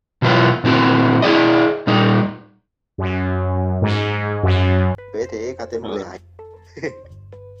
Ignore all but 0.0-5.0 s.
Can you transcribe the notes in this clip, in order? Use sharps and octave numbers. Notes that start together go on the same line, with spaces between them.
B2 E3 F#3 F4 B4
A#2 E3 C4 F#4
E4 G#4 D5 D#5
A#2 G3 D#4
F#2
G#2
F#2